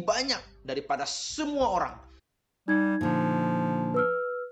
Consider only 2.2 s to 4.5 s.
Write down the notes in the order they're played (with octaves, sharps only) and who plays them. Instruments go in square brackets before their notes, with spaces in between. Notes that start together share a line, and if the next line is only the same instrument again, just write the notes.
[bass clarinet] G3 [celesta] D#4 G#6
[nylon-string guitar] A#2 D3 [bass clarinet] F3
[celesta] B4 E6 F6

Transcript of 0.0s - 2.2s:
banyak daripada semua orang